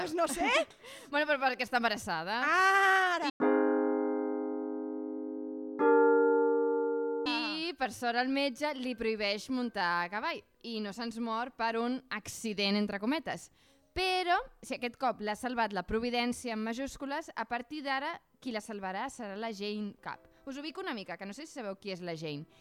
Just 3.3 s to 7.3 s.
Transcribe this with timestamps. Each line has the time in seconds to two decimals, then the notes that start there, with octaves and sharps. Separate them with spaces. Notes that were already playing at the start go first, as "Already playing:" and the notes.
3.40 C4 D#4 G#4 C5 F5
5.79 D4 G4 A#4